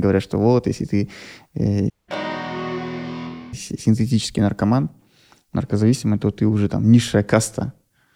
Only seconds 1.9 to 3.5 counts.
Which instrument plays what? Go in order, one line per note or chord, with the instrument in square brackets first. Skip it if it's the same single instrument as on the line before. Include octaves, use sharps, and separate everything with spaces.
[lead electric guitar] B2 E3 [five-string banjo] F#3 G#3 D#4 [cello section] F#4 [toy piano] D5